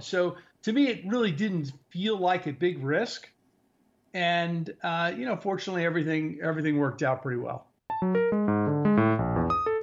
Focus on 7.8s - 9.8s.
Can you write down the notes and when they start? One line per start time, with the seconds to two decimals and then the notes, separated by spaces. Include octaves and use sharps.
7.90 A5
8.02 F#3
8.15 A#4
8.32 G#3
8.48 G#2
8.67 D3
8.85 G#3
8.97 A2
9.19 A#1
9.36 E2
9.50 D#6
9.66 A4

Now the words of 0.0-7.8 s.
So to me, it really didn't feel like a big risk. And uh, you know, fortunately, everything everything worked out pretty well.